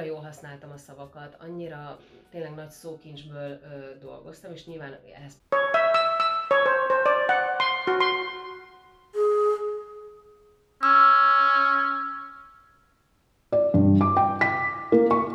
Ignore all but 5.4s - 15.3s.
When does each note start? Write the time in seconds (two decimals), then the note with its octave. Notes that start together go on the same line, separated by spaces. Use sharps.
5.52 C#5
5.74 E5
5.94 E6
6.20 E6
6.51 C#5
6.66 C5
6.90 C5
7.06 D5
7.29 F#5
7.60 C6
7.87 F#4
8.00 C6
9.14 G#4
10.83 C#4 E6
13.52 D5
13.74 G2
14.01 D6
14.17 G5
14.41 B6
14.92 A#3
15.11 C#6